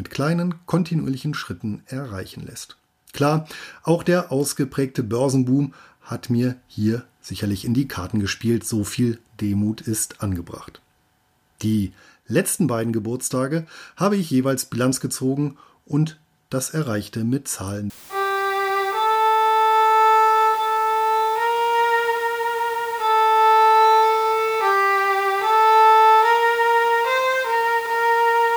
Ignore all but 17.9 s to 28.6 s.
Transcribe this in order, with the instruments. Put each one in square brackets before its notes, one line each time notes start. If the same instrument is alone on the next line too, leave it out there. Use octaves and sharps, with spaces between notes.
[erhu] G4
A4
A4
A#4
A#4
A4
G4
A4
A#4
C5
A#4
A#4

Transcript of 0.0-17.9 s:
mit kleinen, kontinuierlichen Schritten erreichen lässt. Klar, auch der ausgeprägte Börsenboom hat mir hier sicherlich in die Karten gespielt, so viel Demut ist angebracht. Die letzten beiden Geburtstage habe ich jeweils Bilanz gezogen und das Erreichte mit Zahlen